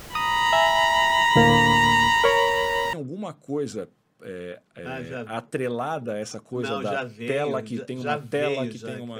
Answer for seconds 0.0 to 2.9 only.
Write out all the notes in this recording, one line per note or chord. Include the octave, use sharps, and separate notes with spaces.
A#5 B5 D#6
E5 G#5
D2 A2 A#3
A#4 C#5